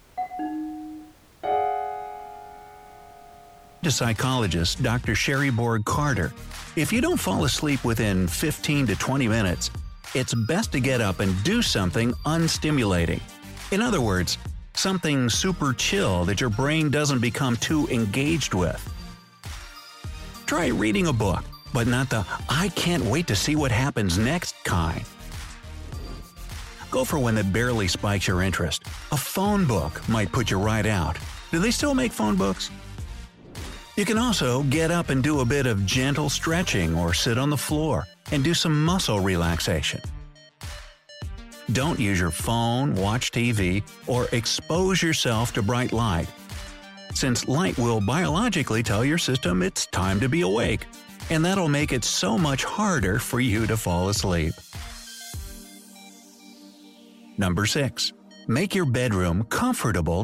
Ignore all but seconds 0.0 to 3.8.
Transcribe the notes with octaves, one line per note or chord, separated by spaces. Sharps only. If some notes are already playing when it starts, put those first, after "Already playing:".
F#5
D#4
G#4 D5 F5 F#5